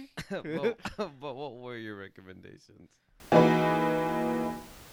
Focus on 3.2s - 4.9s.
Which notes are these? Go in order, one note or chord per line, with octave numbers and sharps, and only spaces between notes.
E3 A#3 D#4 F#4 G#4 B4